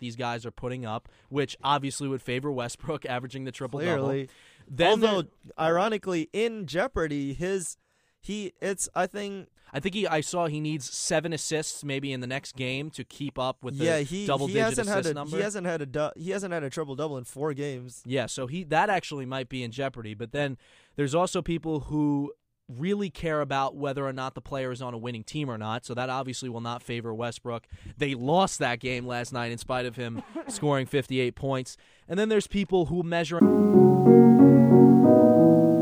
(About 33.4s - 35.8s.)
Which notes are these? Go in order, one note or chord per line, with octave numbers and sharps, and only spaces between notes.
F#3 G#3
C#3 F#3
F#3 A#3
C#3 A#3 C#4
F#3 A#3
A#2 B3 D#4
E3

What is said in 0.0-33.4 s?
these guys are putting up, which obviously would favor Westbrook averaging the triple double. Although, ironically, in Jeopardy, his he it's I think I think he I saw he needs seven assists maybe in the next game to keep up with the yeah he double he digit hasn't assist had a number. he hasn't had a du- he hasn't had a triple double in four games. Yeah, so he that actually might be in jeopardy. But then there's also people who really care about whether or not the player is on a winning team or not. So that obviously will not favor Westbrook. They lost that game last night in spite of him scoring 58 points. And then there's people who measure